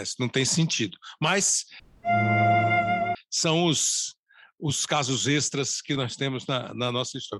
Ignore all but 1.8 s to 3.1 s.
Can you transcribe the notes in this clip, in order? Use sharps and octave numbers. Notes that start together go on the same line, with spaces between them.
A2 F3 G#3 F5
A2 F#3